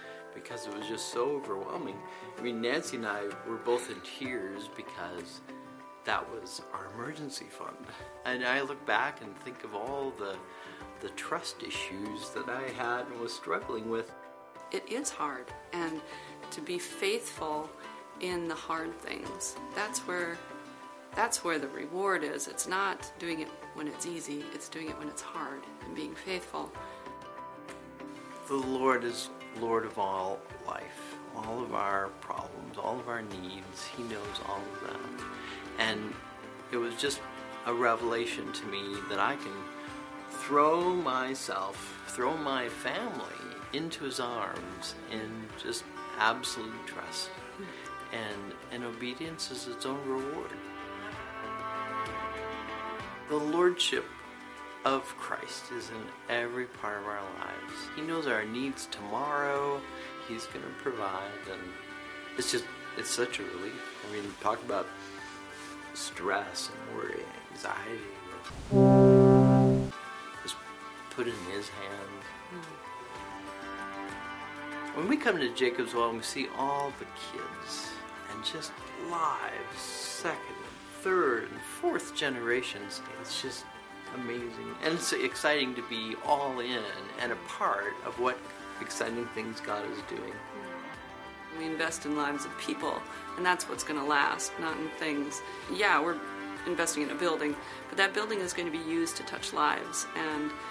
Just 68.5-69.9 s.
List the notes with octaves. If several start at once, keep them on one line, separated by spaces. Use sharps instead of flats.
C3 G3